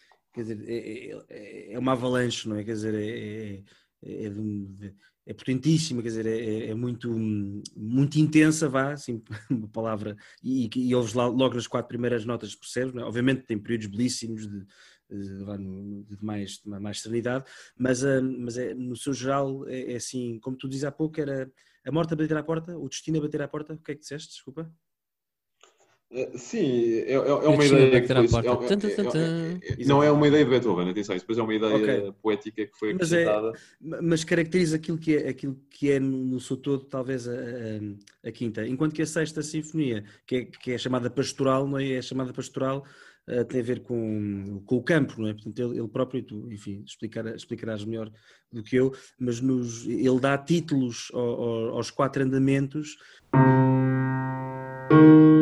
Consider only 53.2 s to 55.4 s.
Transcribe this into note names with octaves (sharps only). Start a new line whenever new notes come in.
C3
D#3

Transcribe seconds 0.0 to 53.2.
quer dizer, é, é, é uma avalanche, não é? Quer dizer, é, é, é de, é potentíssima, quer dizer, é, é, muito, muito intensa, vá, assim, uma palavra, e, e ouves lá, logo nas quatro primeiras notas, percebes, é? obviamente tem períodos belíssimos de, de, de, mais, de mais serenidade, mas, ah, mas é, no seu geral é, é, assim, como tu dizes há pouco, era a morte a bater à porta, o destino a bater à porta, o que é que disseste, desculpa? Eh, sim, é, é, é uma ideia. Que foi, é, é, não é uma ideia de Beethoven, atenção, isso depois é uma ideia okay. poética que foi mas acrescentada. mas caracteriza aquilo que é, aquilo que é no seu todo, talvez, a, a, a quinta. Enquanto que a sexta sinfonia, que é, que é chamada pastoral, não é? É chamada pastoral, uh, tem a ver com, com o campo, não é? Portanto, ele, ele próprio, tu, enfim, explicar, explicarás melhor do que eu, mas nos, ele dá títulos aos, aos quatro andamentos